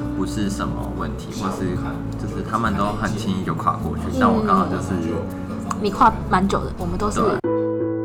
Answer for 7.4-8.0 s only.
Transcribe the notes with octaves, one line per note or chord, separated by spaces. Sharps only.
A2 B4
A2